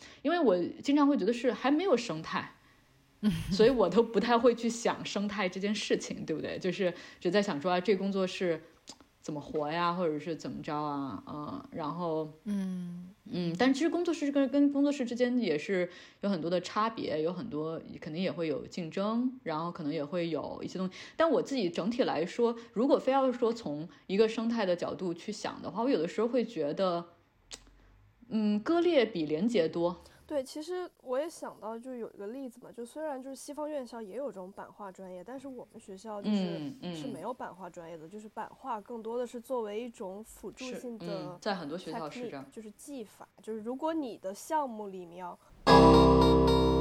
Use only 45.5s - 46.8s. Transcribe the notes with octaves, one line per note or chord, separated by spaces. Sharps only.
C2 C3 E3 G3 G#4
A#4
A#4
A#4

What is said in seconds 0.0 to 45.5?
因为我经常会觉得是还没有生态，所以我都不太会去想生态这件事情，对不对？就是只在想说啊，这工作室。怎么活呀，或者是怎么着啊？嗯，然后，嗯嗯，但其实工作室跟跟工作室之间也是有很多的差别，有很多肯定也会有竞争，然后可能也会有一些东西。但我自己整体来说，如果非要说从一个生态的角度去想的话，我有的时候会觉得，嗯，割裂比连接多。对，其实我也想到，就有一个例子嘛，就虽然就是西方院校也有这种版画专业，但是我们学校就是是没有版画专业的，就是版画更多的是作为一种辅助性的，在很多学校是这样，就是技法，就是如果你的项目里面